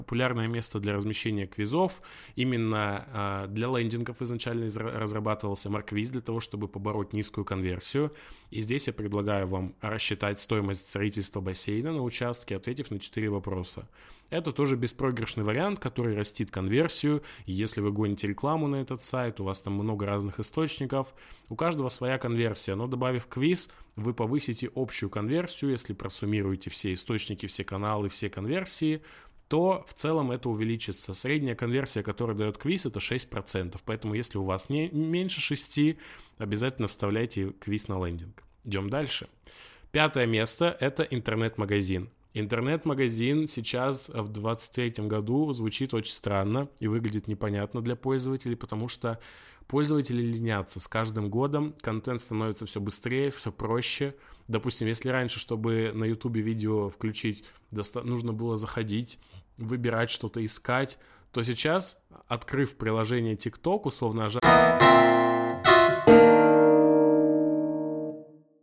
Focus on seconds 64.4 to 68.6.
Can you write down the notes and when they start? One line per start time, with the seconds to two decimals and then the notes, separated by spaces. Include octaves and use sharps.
64.43 E3 A#3 B3 D#4
64.80 A#2 C4 E5 A#5
65.65 F4 F#4 D#5 E5 F#5
66.07 D#3 A#3 D4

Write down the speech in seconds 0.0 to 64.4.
популярное место для размещения квизов. Именно э, для лендингов изначально разрабатывался Марквиз для того, чтобы побороть низкую конверсию. И здесь я предлагаю вам рассчитать стоимость строительства бассейна на участке, ответив на 4 вопроса. Это тоже беспроигрышный вариант, который растит конверсию. Если вы гоните рекламу на этот сайт, у вас там много разных источников, у каждого своя конверсия. Но добавив квиз, вы повысите общую конверсию, если просуммируете суммируете все источники, все каналы, все конверсии, то в целом это увеличится. Средняя конверсия, которая дает квиз, это 6%. Поэтому если у вас не меньше 6, обязательно вставляйте квиз на лендинг. Идем дальше. Пятое место– это интернет-магазин. Интернет-магазин сейчас в 2023 году звучит очень странно и выглядит непонятно для пользователей, потому что пользователи ленятся. С каждым годом контент становится все быстрее, все проще. Допустим, если раньше, чтобы на YouTube видео включить, нужно было заходить, выбирать что-то, искать, то сейчас, открыв приложение TikTok, условно